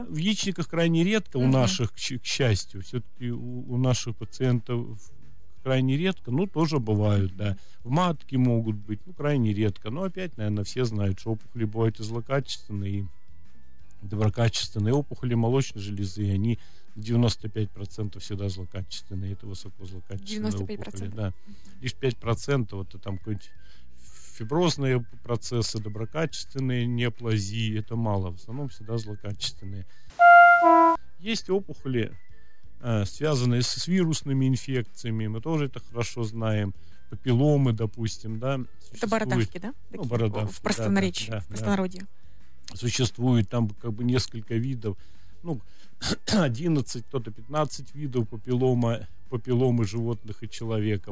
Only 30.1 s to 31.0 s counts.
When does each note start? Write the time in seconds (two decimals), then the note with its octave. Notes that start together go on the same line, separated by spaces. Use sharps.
30.20 F5
30.63 E4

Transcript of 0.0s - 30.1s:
В яичниках крайне редко угу. у наших, к, к счастью. Все-таки у, у наших пациентов крайне редко, ну, тоже бывают, да. В матке могут быть, ну, крайне редко. Но опять, наверное, все знают, что опухоли бывают и злокачественные, и доброкачественные опухоли молочной железы, они 95% всегда злокачественные, это высоко злокачественные 95%. опухоли. Да. Лишь 5% вот это там какой-нибудь фиброзные процессы, доброкачественные неоплазии, это мало, в основном всегда злокачественные.